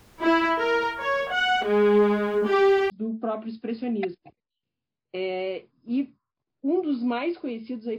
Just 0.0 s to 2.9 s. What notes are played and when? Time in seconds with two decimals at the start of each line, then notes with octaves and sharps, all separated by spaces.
0.23 E4
0.59 A#4
1.01 C#5
1.32 F#5
1.66 G#3
2.47 G4